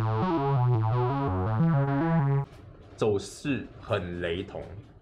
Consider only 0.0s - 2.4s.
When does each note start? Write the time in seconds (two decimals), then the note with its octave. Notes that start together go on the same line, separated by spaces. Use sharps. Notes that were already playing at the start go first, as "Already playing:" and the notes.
Already playing: A2
0.22 F#3
0.30 E3
0.37 C#3
0.56 B2
0.75 A2
0.92 B2
1.10 C#3
1.28 F#2
1.46 A2
1.60 E3
1.74 C#3
1.87 C#3
2.01 E3
2.19 C#3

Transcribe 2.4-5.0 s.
走势很雷同，